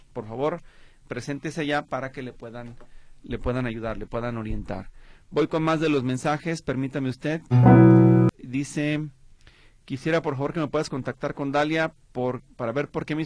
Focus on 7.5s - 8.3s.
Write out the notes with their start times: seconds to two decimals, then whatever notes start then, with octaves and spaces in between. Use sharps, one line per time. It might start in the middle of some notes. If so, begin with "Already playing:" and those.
Already playing: B2
7.63 F#3 B3 E4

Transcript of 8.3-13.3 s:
Dice, quisiera por favor que me puedas contactar con Dalia por, para ver por qué mi